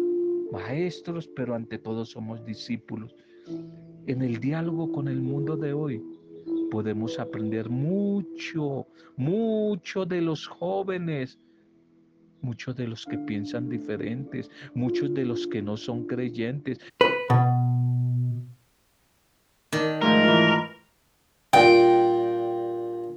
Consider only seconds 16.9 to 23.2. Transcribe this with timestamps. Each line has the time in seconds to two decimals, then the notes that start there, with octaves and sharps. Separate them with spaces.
17.01 B4
17.30 B2
19.72 D#3 D4
20.02 G#2 F3 A3 A#4
20.23 E3 F4
21.53 G2 A#2 G5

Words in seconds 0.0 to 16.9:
Maestros, pero ante todo somos discípulos. En el diálogo con el mundo de hoy podemos aprender mucho, mucho de los jóvenes, muchos de los que piensan diferentes, muchos de los que no son creyentes,